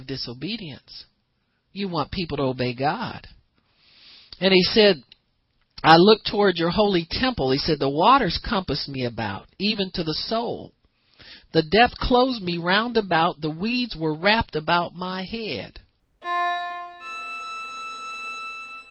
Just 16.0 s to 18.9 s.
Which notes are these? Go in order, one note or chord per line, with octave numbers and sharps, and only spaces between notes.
F4
E6